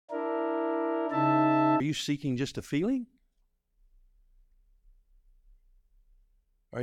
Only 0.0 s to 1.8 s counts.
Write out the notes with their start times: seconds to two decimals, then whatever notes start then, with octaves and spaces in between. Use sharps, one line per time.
0.11 D4 E4 A#4
1.11 C#3 D#4 E5 A5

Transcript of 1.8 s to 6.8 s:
you seeking just a feeling? Are